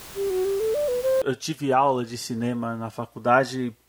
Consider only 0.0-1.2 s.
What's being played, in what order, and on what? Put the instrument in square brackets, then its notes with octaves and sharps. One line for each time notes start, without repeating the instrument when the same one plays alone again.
[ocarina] G4
F#4
G4
A4
D5
B4
C5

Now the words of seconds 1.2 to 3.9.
eu tive aula de cinema na faculdade,